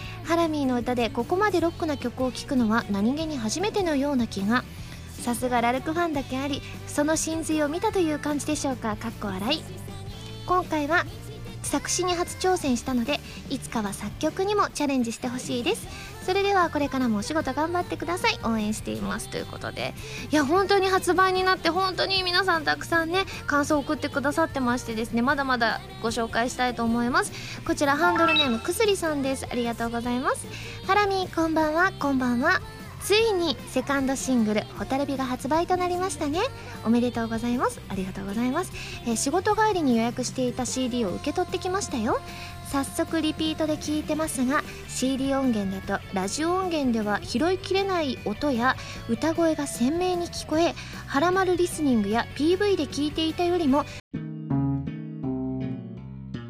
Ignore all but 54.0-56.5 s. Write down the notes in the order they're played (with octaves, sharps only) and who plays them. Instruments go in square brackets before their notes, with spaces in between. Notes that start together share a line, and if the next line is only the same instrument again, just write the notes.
[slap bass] D#3 A3 C#4
[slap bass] D#2 [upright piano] C#3
[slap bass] D#3 A3 C#4
[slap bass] C2 [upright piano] C3
[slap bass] A#2 F#3 A3
C2
A#2